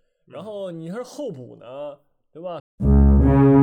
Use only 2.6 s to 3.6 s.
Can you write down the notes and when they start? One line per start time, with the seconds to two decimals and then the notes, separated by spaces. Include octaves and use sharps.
2.83 C#2
3.23 C#3